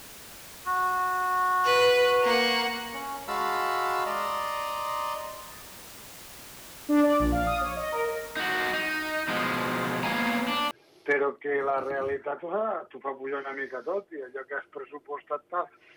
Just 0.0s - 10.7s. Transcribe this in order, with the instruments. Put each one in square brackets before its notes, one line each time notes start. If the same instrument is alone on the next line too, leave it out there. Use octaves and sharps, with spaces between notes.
[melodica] F#4
[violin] B4
A#3 F#5
[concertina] C#4
G#3 F#4 F5 A5 B5 E6
D5 D#5 A#5 C6
[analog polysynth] D4
D5
A#1
F5
D#6
C#5
D#5
A#4
[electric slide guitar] D#4 F#4
D#4
B2 F3 G#3
A#3 B3 C#5 F5 G#5 A#5
D4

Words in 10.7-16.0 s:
Però que la realitat t'ho fa, pujar una mica tot i allò que has pressupostat tal.